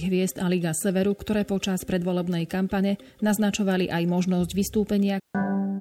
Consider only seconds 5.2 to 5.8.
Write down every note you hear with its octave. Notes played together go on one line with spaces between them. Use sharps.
G3